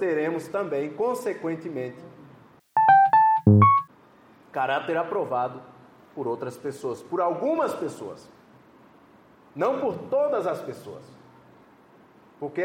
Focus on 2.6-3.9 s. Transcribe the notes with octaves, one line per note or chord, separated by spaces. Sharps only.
A5
G5
A5
G#2
C#6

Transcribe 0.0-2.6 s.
teremos também, consequentemente,